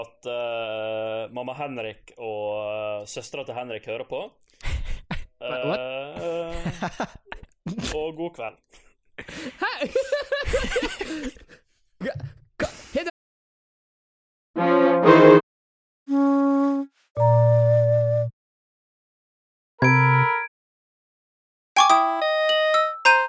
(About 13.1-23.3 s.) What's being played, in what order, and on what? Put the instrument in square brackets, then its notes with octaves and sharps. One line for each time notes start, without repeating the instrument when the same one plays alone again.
[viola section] F3 C#4
D#3 E3 D#4 G#4 C5
[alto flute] C#4
[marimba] A#2 A#5 [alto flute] D5
[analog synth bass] C3 [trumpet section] A4 A#4 B5 [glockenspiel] G#6 D7
[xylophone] G5 C#6 D6 [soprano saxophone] G#5
[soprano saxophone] E4 [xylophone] G5 D#6
[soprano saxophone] D#5
[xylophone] F#7
E6
[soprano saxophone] C5 [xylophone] A#5 G6 D#7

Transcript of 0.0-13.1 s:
at uh, mamma Henrik og uh, søstera til Henrik hører på. Uh, og god kveld. Har du